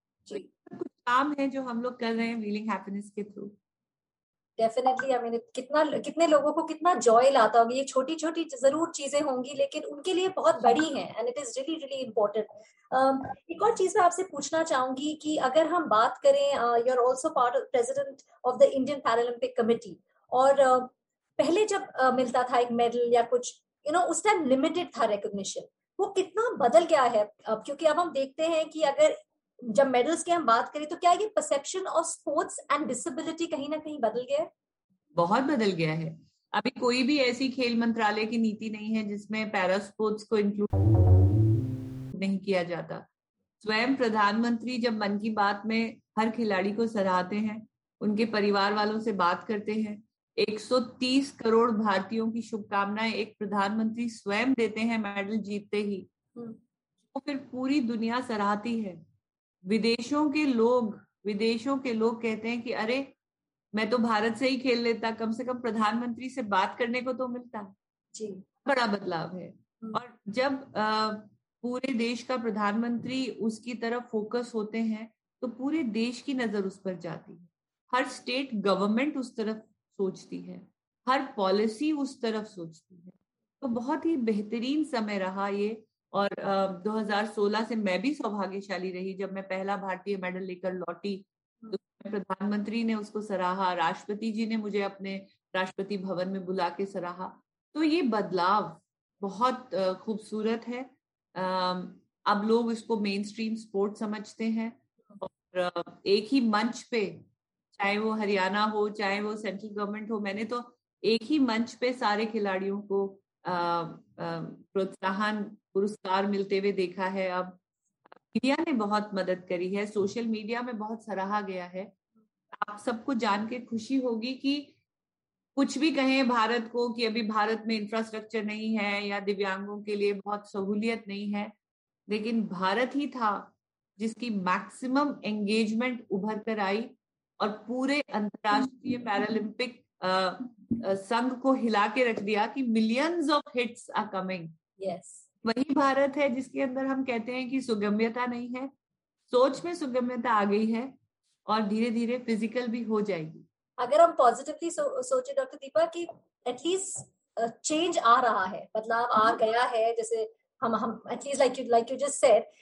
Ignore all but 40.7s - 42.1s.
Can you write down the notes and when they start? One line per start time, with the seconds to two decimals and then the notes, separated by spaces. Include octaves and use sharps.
40.73 G2
40.83 A2
40.94 F#2
41.07 F#2
41.19 G2
41.30 A2
41.54 C3